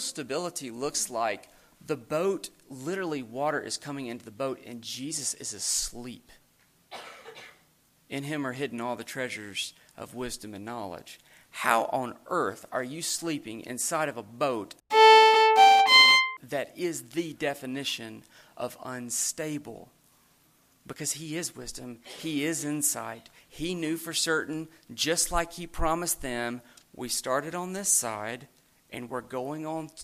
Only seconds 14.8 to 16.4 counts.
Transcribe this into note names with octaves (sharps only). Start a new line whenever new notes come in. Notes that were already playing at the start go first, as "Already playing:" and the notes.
A4
G5
C6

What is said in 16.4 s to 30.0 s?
that is the definition of unstable? Because he is wisdom, he is insight. He knew for certain, just like he promised them, we started on this side and we're going on